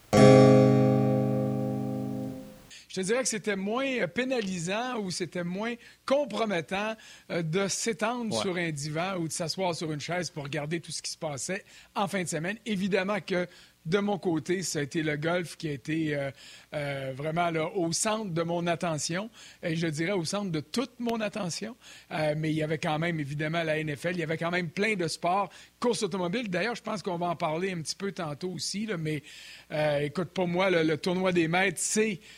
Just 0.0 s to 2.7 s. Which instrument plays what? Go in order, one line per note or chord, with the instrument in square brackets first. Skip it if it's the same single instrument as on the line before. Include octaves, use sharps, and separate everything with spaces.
[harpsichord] G#2 C3